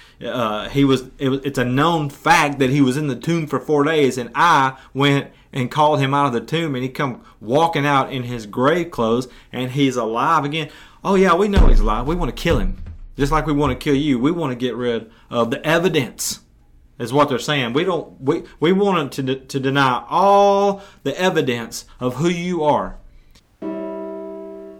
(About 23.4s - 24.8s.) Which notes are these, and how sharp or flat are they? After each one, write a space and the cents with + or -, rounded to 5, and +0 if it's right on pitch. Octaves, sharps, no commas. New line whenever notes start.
G3 +0 E4 -30 C#5 +0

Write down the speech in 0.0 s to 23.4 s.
Uh, he was, it was. It's a known fact that he was in the tomb for four days, and I went and called him out of the tomb, and he come walking out in his grave clothes, and he's alive again. Oh yeah, we know he's alive. We want to kill him, just like we want to kill you. We want to get rid of the evidence is what they're saying. We don't we, we want to, to deny all the evidence of who you are.